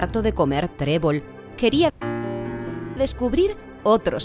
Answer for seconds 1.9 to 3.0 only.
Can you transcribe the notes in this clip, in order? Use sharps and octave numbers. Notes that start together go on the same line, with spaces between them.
A#2 D4
G3
E2
E3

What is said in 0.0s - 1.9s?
harto de comer trébol, quería